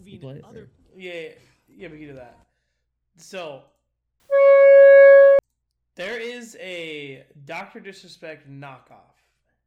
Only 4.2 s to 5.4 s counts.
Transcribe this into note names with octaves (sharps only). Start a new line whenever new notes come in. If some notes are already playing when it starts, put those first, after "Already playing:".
C#5